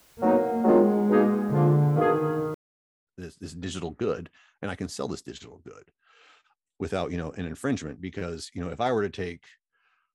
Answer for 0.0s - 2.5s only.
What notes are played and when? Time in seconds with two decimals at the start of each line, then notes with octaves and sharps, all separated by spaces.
0.20 B2 F#3 A#3 B3 D#4
0.64 D#3 F#3 G#3 B3 D4 F4
1.08 B2 A#3 D#4 G#4
1.51 D3 F3 A#3 F4
1.96 B2 D#3 A#3 D4 G#4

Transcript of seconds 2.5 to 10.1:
this this digital good and I can sell this digital good without you know an infringement because you know if I were to take